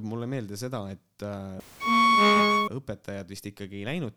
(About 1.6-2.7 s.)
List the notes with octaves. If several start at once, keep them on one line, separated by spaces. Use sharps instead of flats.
A#3 C#6
G#3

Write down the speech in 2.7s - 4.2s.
õpetajad vist ikkagi ei läinud